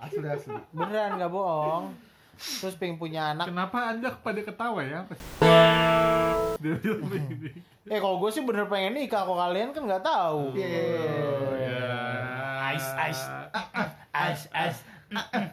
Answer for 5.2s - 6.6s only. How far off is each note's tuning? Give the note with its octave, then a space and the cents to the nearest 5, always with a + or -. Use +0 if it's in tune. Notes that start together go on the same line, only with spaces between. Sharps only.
E3 +0 A#3 +0 A4 +0